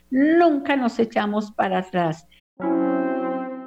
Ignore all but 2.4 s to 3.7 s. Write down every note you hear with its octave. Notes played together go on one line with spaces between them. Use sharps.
F#3 C4 C#4 E4